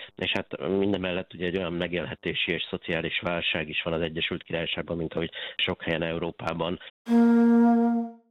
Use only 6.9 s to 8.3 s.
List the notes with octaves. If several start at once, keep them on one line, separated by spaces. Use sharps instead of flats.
A#3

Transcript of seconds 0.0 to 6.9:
és hát minden mellett ugye egy olyan megélhetési és szociális válság is van az Egyesült Királyságban, mint ahogy sok helyen Európában,